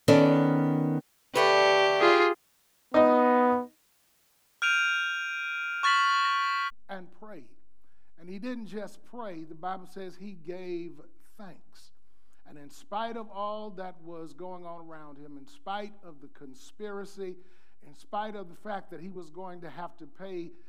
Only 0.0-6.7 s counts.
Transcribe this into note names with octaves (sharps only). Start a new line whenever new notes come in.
D#3 B3 C#4 A4 D5
D3 A3 G4 B4
F4 G#4
B3 D#4 D#5
F6 G6 D7 D#7 F7
C#6 F6 A6 B6 F#7
A#6